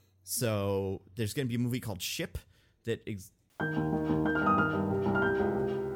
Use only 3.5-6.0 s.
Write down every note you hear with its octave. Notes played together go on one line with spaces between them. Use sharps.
D#3 G6
D#2
D#3
D#2
D#3 G6
F6
G2 D#6
D#3 F6
G2
C3
C2
F6
C3 G6
C#2
C3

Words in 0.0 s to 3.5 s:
So there's going to be a movie called Ship that ex-